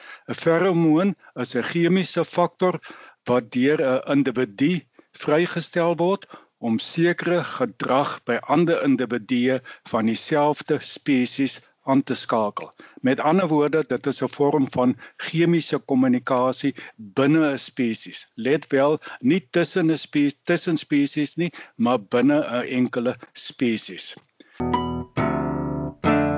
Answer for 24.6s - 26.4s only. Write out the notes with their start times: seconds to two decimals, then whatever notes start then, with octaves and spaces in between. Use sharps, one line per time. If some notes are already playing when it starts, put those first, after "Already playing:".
Already playing: E2 B2
24.73 B5
25.17 D2 C3 F3
26.04 F2 D3 A3 D4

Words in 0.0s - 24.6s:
'n Feromoon is 'n chemiese faktor wat deur 'n individu vrygestel word om sekere gedrag by ander individue van dieselfde spesies aan te skakel. Met ander woorde, dit is 'n vorm van chemiese kommunikasie binne 'n spesies. Let wel, nie tussen 'n spesies tussen spesies nie, maar binne 'n enkele spesies.